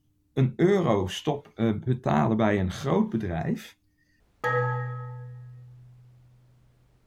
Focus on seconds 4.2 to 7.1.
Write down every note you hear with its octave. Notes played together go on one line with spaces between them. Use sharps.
B2 B4 G#5 A5 G#6 A#6